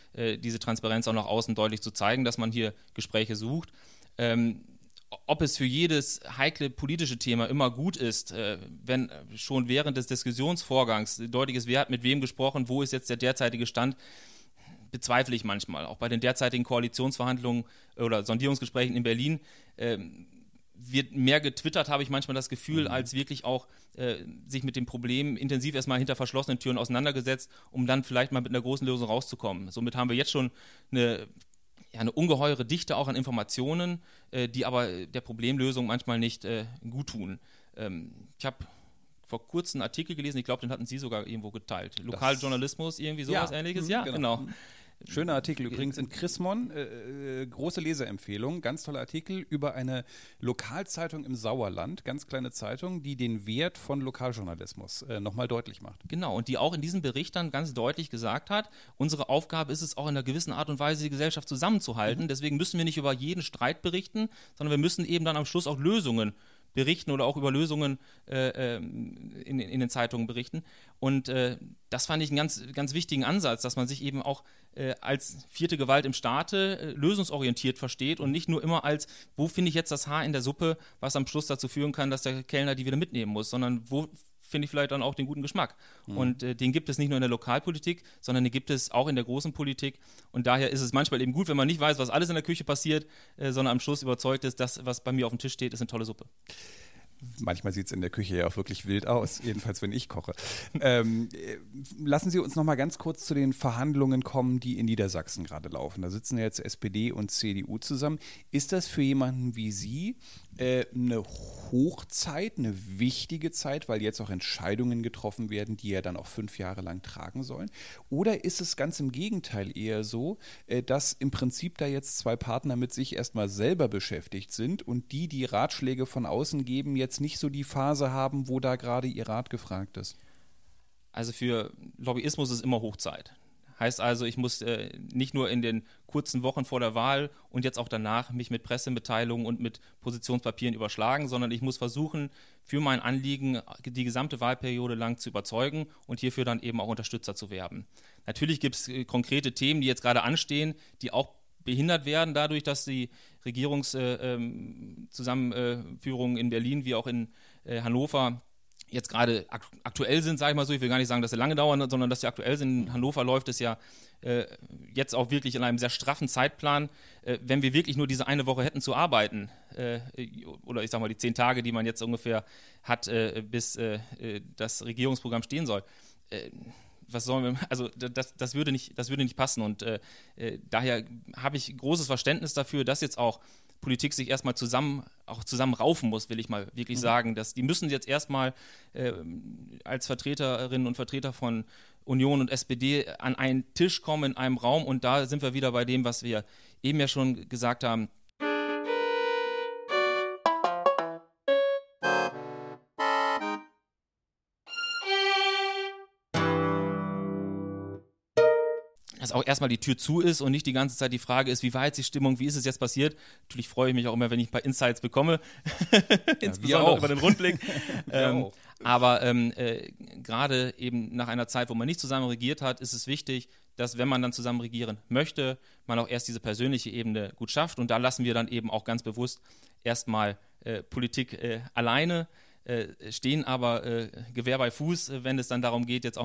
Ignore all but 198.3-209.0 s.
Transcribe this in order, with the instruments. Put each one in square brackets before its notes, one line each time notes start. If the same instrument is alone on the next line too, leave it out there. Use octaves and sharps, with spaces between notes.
[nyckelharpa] D4 G#4
A#4 B4
F#4 D5
[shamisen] E4
F3
C#5
E3
[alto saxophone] C#5
[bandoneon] D3 F#3 A#3 C5 G#5 G6
B2 D3
C#4 A4 D#5 A5 B5 C6
G#3 D#4 G5
[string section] F6
G4
[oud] G2 E3
A#4 D#5